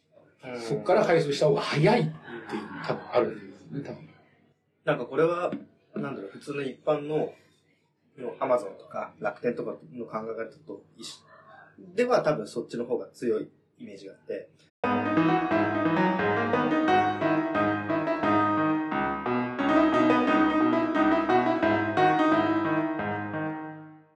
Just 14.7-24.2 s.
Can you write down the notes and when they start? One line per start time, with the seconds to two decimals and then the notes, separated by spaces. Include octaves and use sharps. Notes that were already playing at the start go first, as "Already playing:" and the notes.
14.84 G#2 B3
15.05 D#4
15.17 E3
15.28 F#4
15.51 G#2 E4
15.75 D#4
15.85 E3
15.97 F#3
16.19 G#2 G#3
16.36 A#3
16.53 D#3 B3
16.71 D#4
16.88 G#2 F#4
17.21 D#3 E4
17.55 G#2 D#4
17.89 D#3 E4
18.07 E4
18.23 G#2 D#4
18.57 D#3
18.91 C#2
19.26 B2
19.59 C#2 C#4
19.69 D#4
19.76 E4
19.93 B2 D#4
20.10 B3
20.27 C#2 D#4
20.50 D#4
20.61 B2
20.73 E4
20.95 C#2 D#4
21.12 E4
21.29 B2 F#4
21.46 E4
21.63 G#2 E4
21.97 D#3 F#4
22.19 D#4
22.32 G#2 E4
22.65 D#3
22.99 G#2
23.33 D#3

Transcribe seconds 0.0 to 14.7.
そこから配送した方が早いっていうのも多分あるんですね、多分。なんかこれは、なんだろう、普通の一般の、のアマゾンとか楽天とかの考え方と一緒。では多分そっちの方が強いイメージがあって、